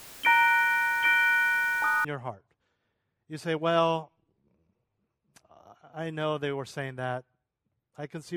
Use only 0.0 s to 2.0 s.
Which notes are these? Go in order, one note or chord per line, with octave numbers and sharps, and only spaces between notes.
A#5 F#6 A#6 D7 G7
F#6 A#6 D7 G7
A5 D#6 F#6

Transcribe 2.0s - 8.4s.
your heart. You say, Well, I know they were saying that. I can see